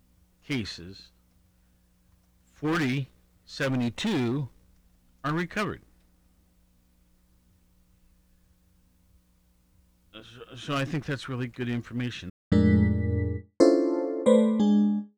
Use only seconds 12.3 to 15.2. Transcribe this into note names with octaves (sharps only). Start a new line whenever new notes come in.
F2 A2 G#3 D4 A#4 B6
C#4 D4 E4 F4 A4 C5
A3 B4 C5 D5
G#3 D4 G#4